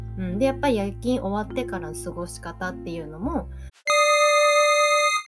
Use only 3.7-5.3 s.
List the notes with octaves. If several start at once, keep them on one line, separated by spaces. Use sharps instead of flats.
D5 D#6 C7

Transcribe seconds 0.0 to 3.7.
うん、でやっぱり夜勤終わってからの過ごし方っていうのも